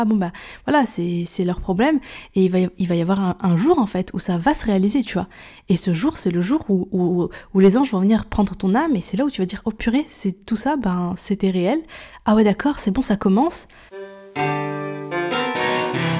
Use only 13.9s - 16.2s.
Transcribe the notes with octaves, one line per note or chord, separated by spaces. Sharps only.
G3
D3 G3 G4
F3
B3 C4 A#4 A5
B2 D#4 C#5
C3 E3 E4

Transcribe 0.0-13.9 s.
bon bah voilà, c'est, c'est leur problème. Et il va, il va y avoir un, jour, en fait, où ça va se réaliser, tu vois. Et ce jour, c'est le jour où, où, où, les anges vont venir prendre ton âme, et c'est là où tu vas dire, oh purée, c'est tout ça, ben c'était réel. Ah ouais, d'accord, c'est bon, ça commence